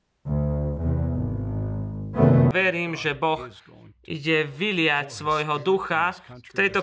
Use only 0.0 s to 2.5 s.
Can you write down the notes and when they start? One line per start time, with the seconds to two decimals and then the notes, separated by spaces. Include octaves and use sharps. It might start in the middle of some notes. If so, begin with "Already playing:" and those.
0.26 D2
0.79 E2 C3
1.15 G#1
2.16 F1 F#2 A#2 D#3 A3 B3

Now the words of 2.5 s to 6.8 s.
verím, že Boh ide vyliať svojho ducha v tejto